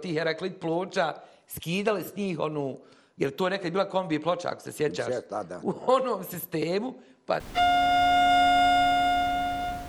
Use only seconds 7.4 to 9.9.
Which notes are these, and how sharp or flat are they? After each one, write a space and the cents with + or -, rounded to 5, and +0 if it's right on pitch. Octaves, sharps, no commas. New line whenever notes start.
C#4 +0 F5 +30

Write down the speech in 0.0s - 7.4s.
tih Heraklit ploča, skidali s njih onu, jer to je nekad bila kombi ploča, ako se sjećaš, Da, da. u onom sistemu, pa